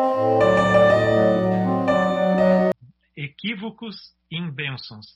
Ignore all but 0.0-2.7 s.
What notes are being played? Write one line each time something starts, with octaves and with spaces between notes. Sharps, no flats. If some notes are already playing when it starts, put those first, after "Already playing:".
Already playing: C4 D#5
A2
F#3 D5
D5
A2
D5
A2 D#5
F#3
F#3
C4
F#3 D5
F#3
F#3 D#5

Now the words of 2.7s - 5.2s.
equívocos em bênçãos.